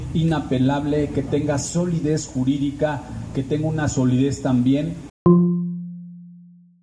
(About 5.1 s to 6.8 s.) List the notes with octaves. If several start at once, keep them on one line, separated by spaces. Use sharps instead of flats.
F3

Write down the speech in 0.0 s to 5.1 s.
inapelable, que tenga solidez jurídica, que tenga una solidez también